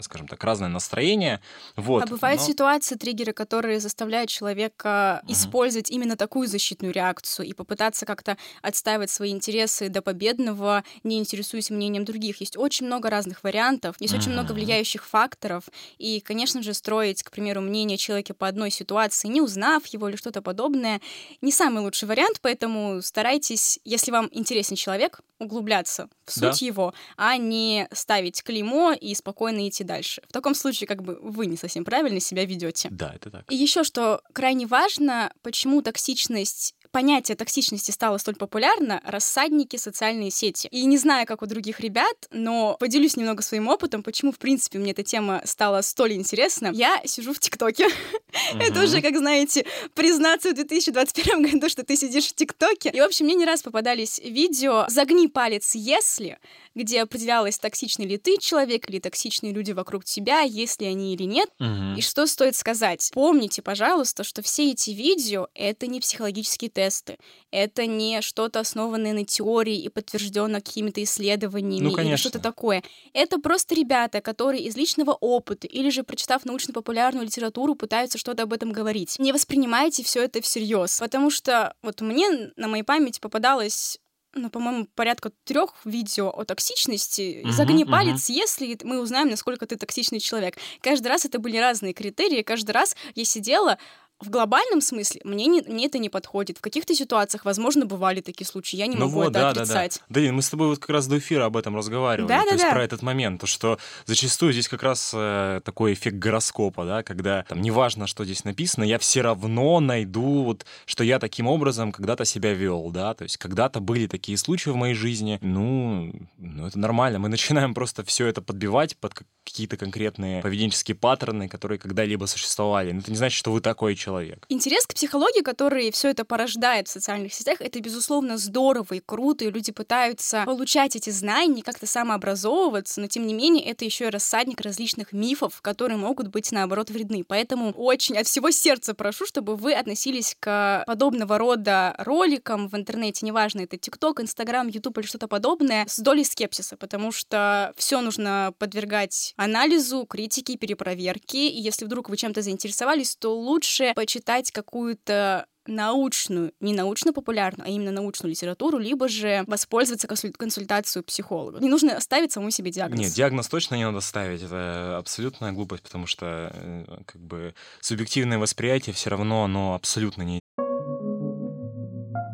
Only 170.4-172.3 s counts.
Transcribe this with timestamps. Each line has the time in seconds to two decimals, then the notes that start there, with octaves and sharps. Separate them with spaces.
170.58 B3 C#5
170.79 D3
171.00 G#3
171.20 D3
171.42 B3
171.62 A2
171.83 F#3
172.05 A2
172.15 F5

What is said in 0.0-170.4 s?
скажем так, разное настроение. Вот, а бывают но... ситуации, триггеры, которые заставляют человека угу. использовать именно такую защитную реакцию и попытаться как-то отстаивать свои интересы до победного, не интересуясь мнением других. Есть очень много разных вариантов, есть угу. очень много влияющих факторов, и, конечно же, строить, к примеру, мнение человека по одной ситуации, не узнав его или что-то подобное, не самый лучший вариант, поэтому старайтесь, если вам интересен человек, углубляться в суть да. его, а не ставить клеймо и спокойно идти дальше. В таком случае, как бы вы не совсем правильно себя ведете. Да, это так. И еще что крайне важно, почему токсичность понятие токсичности стало столь популярно, рассадники, социальные сети. И не знаю, как у других ребят, но поделюсь немного своим опытом, почему, в принципе, мне эта тема стала столь интересна. Я сижу в ТикТоке. Это уже, как знаете, признаться в 2021 году, что ты сидишь в ТикТоке. И, в общем, мне не раз попадались видео «Загни палец, если», где определялось, токсичный ли ты человек или токсичные люди вокруг тебя, есть ли они или нет. Угу. И что стоит сказать? Помните, пожалуйста, что все эти видео— это не психологические тесты, это не что-то основанное на теории и подтверждено какими-то исследованиями ну, или что-то такое. Это просто ребята, которые из личного опыта или же прочитав научно-популярную литературу, пытаются что-то об этом говорить. Не воспринимайте все это всерьез, потому что вот мне на моей памяти попадалось ну, по-моему, порядка трех видео о токсичности. Uh-huh, Загни uh-huh. палец, если мы узнаем, насколько ты токсичный человек. Каждый раз это были разные критерии. Каждый раз я сидела, в глобальном смысле мне, не, мне это не подходит. В каких-то ситуациях, возможно, бывали такие случаи. Я не ну могу вот, это да, отрицать. Да, да. да, мы с тобой вот как раз до эфира об этом разговаривали. Да, то да, есть да. про этот момент. То, что зачастую здесь как раз э, такой эффект гороскопа, да, когда там неважно, что здесь написано, я все равно найду, вот, что я таким образом когда-то себя вел, да, то есть когда-то были такие случаи в моей жизни. Ну, ну это нормально. Мы начинаем просто все это подбивать под какие-то конкретные поведенческие паттерны, которые когда-либо существовали. Но это не значит, что вы такой человек человек. Интерес к психологии, который все это порождает в социальных сетях, это, безусловно, здорово и круто, и люди пытаются получать эти знания, как-то самообразовываться, но, тем не менее, это еще и рассадник различных мифов, которые могут быть, наоборот, вредны. Поэтому очень от всего сердца прошу, чтобы вы относились к подобного рода роликам в интернете, неважно, это ТикТок, Инстаграм, Ютуб или что-то подобное, с долей скепсиса, потому что все нужно подвергать анализу, критике, перепроверке, и если вдруг вы чем-то заинтересовались, то лучше почитать какую-то научную, не научно-популярную, а именно научную литературу, либо же воспользоваться консультацию психолога. Не нужно ставить самому себе диагноз. Нет, диагноз точно не надо ставить. Это абсолютная глупость, потому что э, как бы субъективное восприятие все равно, оно абсолютно не